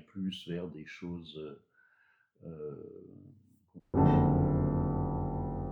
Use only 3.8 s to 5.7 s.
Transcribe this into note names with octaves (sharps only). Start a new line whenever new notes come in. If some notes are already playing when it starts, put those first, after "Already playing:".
F#1 F2 D3